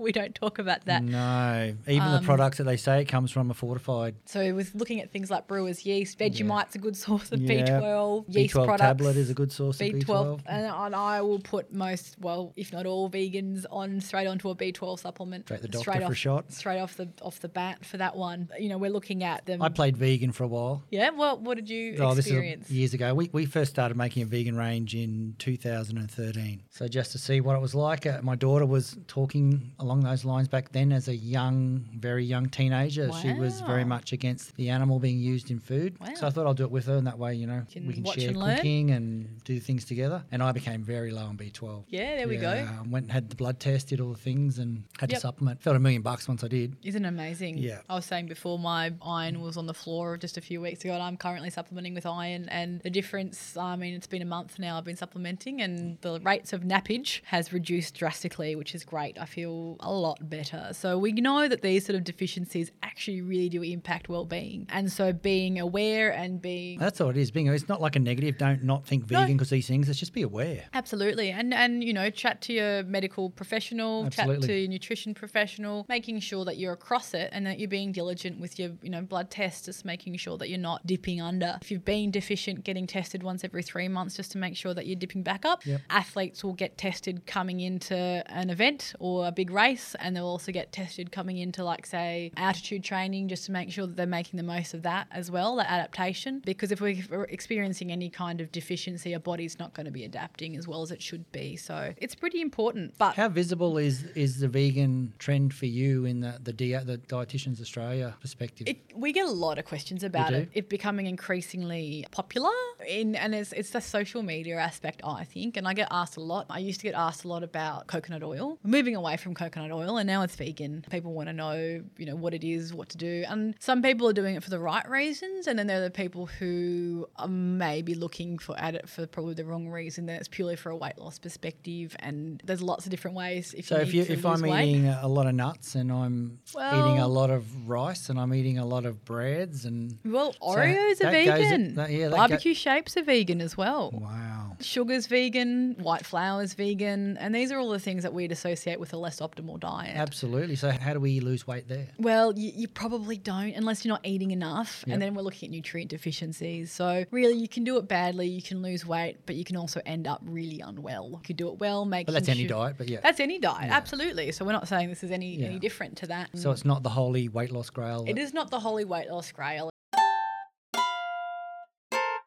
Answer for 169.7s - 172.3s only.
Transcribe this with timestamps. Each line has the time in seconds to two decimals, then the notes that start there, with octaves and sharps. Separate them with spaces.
169.93 G5 A5
170.74 F5 B5
171.92 A4 A#4 C5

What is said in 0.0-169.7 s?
we don't talk about that. No, even Um, the products that they say it comes from are fortified. So with looking at things like brewer's yeast, Vegemite's a good source of Yeah. B12. Yeast B12 products. tablet is a good source of B12, B12. and, and I will put most, well, if not all vegans on straight onto a B12 supplement. Straight the doctor for a off, shot. Straight off the off the bat for that one. You know, we're looking at them. I played vegan for a while. yeah. Well, what did you Oh, this is a, experience? Years ago. We, we first started making a vegan range in 2013. So just to see what it was like, uh, my daughter was talking along those lines back then as a young, very young teenager. She was very much against the animal being used in food. Wow. So I thought I'll do it with her, and that way, you know, Can we can share and cooking and do things together. And I became very low on B12. Yeah, there we go. I went and had the blood test, did all the things, and had Yep. to supplement. Felt a million bucks once I did. Isn't it amazing? Yeah. I was saying before my iron was on the floor just a few weeks ago, and I'm currently supplementing with iron. And the difference, I mean, it's been a month now I've been supplementing, and the rates of nappage has reduced drastically, which is great. I feel a lot better. So we know that these sort of deficiencies actually really do impact well-being, and so being aware and being That's all it is. Being it's not like a negative. Don't not think vegan because these things. It's just be aware. Absolutely. And and you know, chat to your medical professional, chat to your nutrition professional, making sure that you're across it and that you're being diligent with your, you know, blood tests, just making sure that you're not dipping under. If you've been deficient, getting tested once every 3 months just to make sure that you're dipping back up. Yep. Athletes will get tested coming into an event or a big race and they'll also get tested coming into like say altitude training just to make sure that they're making the most of that as well, that adaptation because if we're experiencing any kind of deficiency, our body's not going to be adapting as well as it should be. So it's pretty important. But How visible is is the vegan trend for you in the the, dia- the Dietitians Australia perspective? It, we get a lot of questions about it. It becoming increasingly popular, in and it's it's the social media aspect, I think. And I get asked a lot. I used to get asked a lot about coconut oil. Moving away from coconut oil, and now it's vegan. People want to know, you know, what it is, what to do, and some people are doing it for the right reasons, and then there are the people who are maybe looking for at it for probably the wrong reason. That it's purely for a weight loss perspective, and there's lots of different ways. If so you if you if I'm weight. eating a lot of nuts and I'm Well- eating a lot of rice and I'm eating a lot of breads and Well, So Oreos are that goes- vegan. that- yeah, that Barbecue shapes are vegan as well. wow. Sugar's vegan, white flour's vegan, and these are all the things that we'd associate with a less optimal diet. Absolutely. So how do we lose weight there? Well, you, you probably don't unless you're not eating enough. Yep. And then we're looking at nutrient deficiencies. So, really, you can do it badly, you can lose weight, but you can also end up really unwell. You could do it well, making But that's any sure- diet. But yeah. That's any diet, Yeah. absolutely. So, we're not saying this is any, Yeah. any different to that. so it's not the holy weight loss grail. It is not the holy weight loss grail.